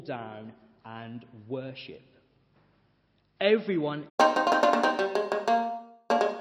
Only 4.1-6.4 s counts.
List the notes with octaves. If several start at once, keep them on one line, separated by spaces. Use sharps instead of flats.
C4 D#4
C4 D#4
F4
C4 D#4
D4 F4
A#3 D4
C4 D#4
G3
G#3
G#3
A#3
A#3 D4
G#3